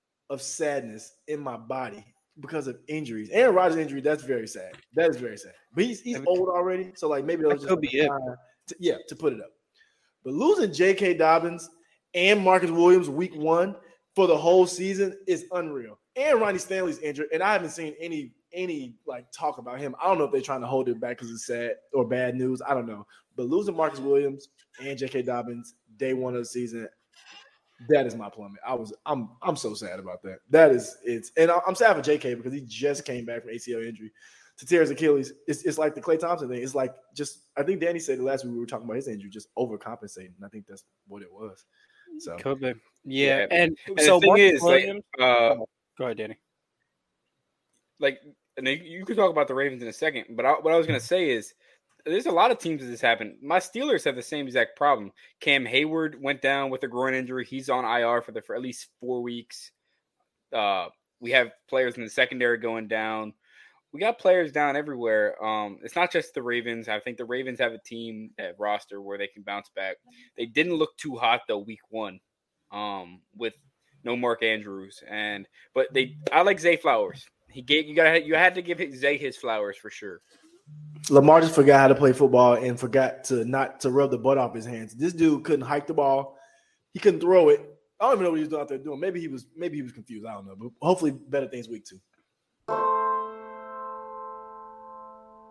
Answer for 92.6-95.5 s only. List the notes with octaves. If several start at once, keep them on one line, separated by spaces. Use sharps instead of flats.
A3 C5 C6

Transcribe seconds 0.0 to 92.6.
of sadness in my body because of injuries. Aaron Rodgers' injury, that's very sad. That is very sad. But he's, he's old already. So, like, maybe That just could be it. to- yeah, to put it up. But losing J.K. Dobbins and Marcus Williams week one for the whole season is unreal. And Ronnie Stanley's injured, and I haven't seen any any like talk about him. I don't know if they're trying to hold it back because it's sad or bad news. I don't know. But losing Marcus Williams and J.K. Dobbins day one of the season, that is my plummet. I was I'm I'm so sad about that. That is it's and I- I'm sad for JK because he just came back from ACL injury to tear his Achilles. It's, it's like the Klay Thompson thing. It's like just I think Danny said it last week we were talking about his injury, just overcompensating. I think that's what it was. So Could be. Yeah, Yeah, and, And so the thing Marcus is, like, Williams- uh, go ahead, Danny. like and you could talk about the Ravens in a second, but I, what I was going to say is there's a lot of teams that this happened. My Steelers have the same exact problem. Cam Heyward went down with a groin injury. He's on IR for the for at least four weeks. Uh, we have players in the secondary going down. We got players down everywhere. Um, it's not just the Ravens. I think the Ravens have a team at roster where they can bounce back. They didn't look too hot though week one, um, with no Mark Andrews and but they I like Zay Flowers. He gave you got you had to give Zay his flowers for sure. Lamar just forgot how to play football and forgot to not to rub the butt off his hands. This dude couldn't hike the ball. He couldn't throw it. I don't even know what he was doing out there doing. Maybe he was maybe he was confused. I don't know. But hopefully better things week two.